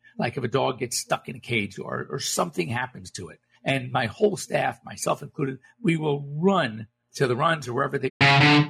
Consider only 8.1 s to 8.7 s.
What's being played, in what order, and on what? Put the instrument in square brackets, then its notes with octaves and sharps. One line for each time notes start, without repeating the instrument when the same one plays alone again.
[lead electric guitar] C#3
D3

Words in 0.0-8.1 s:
Like if a dog gets stuck in a cage or, or something happens to it. And my whole staff, myself included, we will run to the runs or wherever they,